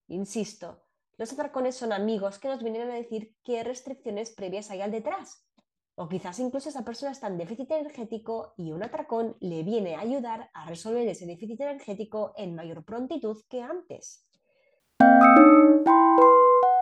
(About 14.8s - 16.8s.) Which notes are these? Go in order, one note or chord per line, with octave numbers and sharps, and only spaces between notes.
A#3 C4 D#5 F5 G5 G6
D#6 E6 C#7
D4 D#4 C#5
E4 G5 B5 C6
B4 C6
F#5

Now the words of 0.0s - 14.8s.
insisto, los atracones son amigos que nos vienen a decir qué restricciones previas hay al detrás. O quizás incluso esa persona está en déficit energético y un atracón le viene a ayudar a resolver ese déficit energético en mayor prontitud que antes.